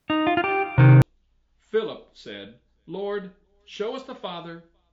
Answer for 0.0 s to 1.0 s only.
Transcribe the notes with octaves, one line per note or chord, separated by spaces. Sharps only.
D#4
F4
F4
G4
C3 D#3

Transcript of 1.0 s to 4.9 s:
Philip said, Lord, show us the Father,